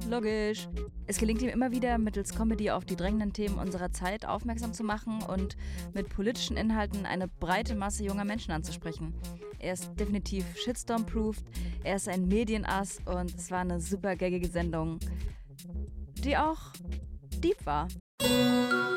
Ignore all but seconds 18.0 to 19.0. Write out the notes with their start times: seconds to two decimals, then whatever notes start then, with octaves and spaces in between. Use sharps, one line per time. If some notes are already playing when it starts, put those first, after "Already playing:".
18.20 B3 B4 C#5
18.71 F#4 F6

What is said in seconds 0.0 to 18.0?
Logisch. Es gelingt ihm immer wieder, mittels Comedy auf die drängenden Themen unserer Zeit aufmerksam zu machen und mit politischen Inhalten eine breite Masse junger Menschen anzusprechen. Er ist definitiv Shitstorm-proofed, er ist ein Medienass und es war eine super gaggige Sendung die auch deep war.